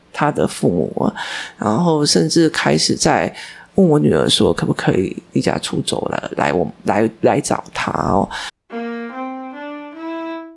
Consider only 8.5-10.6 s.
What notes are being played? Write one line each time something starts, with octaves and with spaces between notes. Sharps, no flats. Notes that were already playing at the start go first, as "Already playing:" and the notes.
A#3
C4
D4
E4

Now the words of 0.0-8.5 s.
他的父母，然后甚至开始在问我女儿说，可不可以离家出走了，来我来来找他哦。